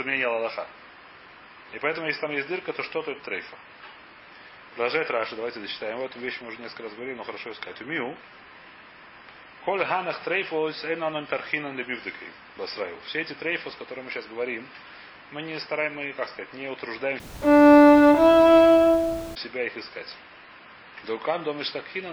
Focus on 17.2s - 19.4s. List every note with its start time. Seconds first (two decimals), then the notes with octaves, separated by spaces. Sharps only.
17.43 D4
18.17 E4